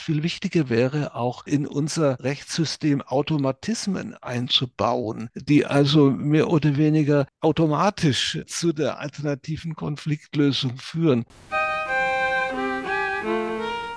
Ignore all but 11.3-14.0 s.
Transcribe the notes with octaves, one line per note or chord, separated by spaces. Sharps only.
D#5 G5
C5 G5
C4 G4
G4 G#5
A3 F4
A#4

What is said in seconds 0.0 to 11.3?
viel wichtiger wäre, auch in unser Rechtssystem Automatismen einzubauen, die also mehr oder weniger automatisch zu der alternativen Konfliktlösung führen.